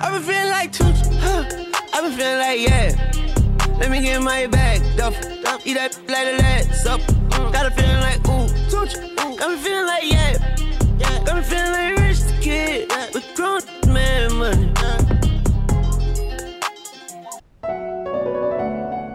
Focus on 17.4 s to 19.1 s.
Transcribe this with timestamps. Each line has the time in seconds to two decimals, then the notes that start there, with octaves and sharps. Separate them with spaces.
17.63 E5
17.68 F#3 F#5
18.06 C#5
18.13 B2 D5
18.26 B4
18.34 C#5
18.42 D5
18.51 E5
18.59 D2 F#5
18.92 F#5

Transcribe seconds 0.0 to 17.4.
I've been feeling like Tucci, huh? I've been feeling like, yeah. Let me get my bag, duff, duff. Eat that like the legs up. Mm. Got a feeling like, ooh, Tucci. Got me feeling like, yeah. yeah. Got me feeling like rich kid with grown man money.